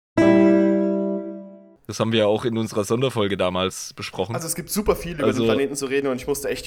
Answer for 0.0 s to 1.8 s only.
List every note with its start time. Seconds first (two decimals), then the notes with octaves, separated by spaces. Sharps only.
0.17 G3 E4